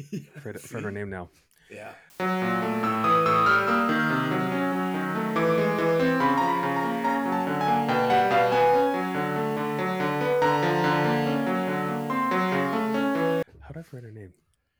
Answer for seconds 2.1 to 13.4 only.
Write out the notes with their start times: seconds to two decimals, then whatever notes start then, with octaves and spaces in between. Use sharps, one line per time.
2.20 F#3
2.42 A#2
2.62 A3
2.83 A2 E6
3.04 E3 D#6
3.26 A2 E6
3.46 G3 F6
3.68 A#3 E6
3.89 D#3
4.10 C3
4.31 F#3
4.52 C#4
4.72 F#3
4.94 D#3
5.15 A3
5.36 E3 D6
5.58 G#3
5.78 E3
6.00 C4
6.20 C#3 B5
6.37 F3 A#5
6.48 B5
6.63 C#3
6.76 A#5
6.84 A#3
7.04 C#4 A#5
7.25 F#3
7.32 A5
7.47 D3
7.61 G#5
7.68 A#3
7.88 B2 G5
8.10 G3 F#5
8.31 B2 F5
8.52 B3 G#5
8.73 C#4
8.94 F#3
9.15 D3
9.36 A3
9.57 D3
9.79 F#3
10.00 D3
10.21 B3
10.42 D3 A#5
10.63 F3
10.84 D3
11.05 A#3
11.26 C#4
11.46 F#3
11.67 D3
11.88 A#3
12.10 C4 C6
12.31 F#3
12.52 C#3
12.73 A3
12.94 C#4
13.15 E3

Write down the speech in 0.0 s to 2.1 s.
forget, forget her name now. yeah